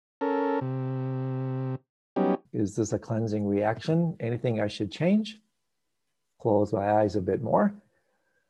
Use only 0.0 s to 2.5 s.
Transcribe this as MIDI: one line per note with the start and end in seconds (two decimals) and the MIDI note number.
0.21 0.60 61
0.21 0.60 69
0.21 0.60 70
0.61 1.75 48
2.16 2.35 54
2.16 2.35 55
2.16 2.35 59
2.16 2.35 61
2.16 2.35 63
2.16 2.35 67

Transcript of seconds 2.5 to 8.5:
Is this a cleansing reaction? Anything I should change? Close my eyes a bit more.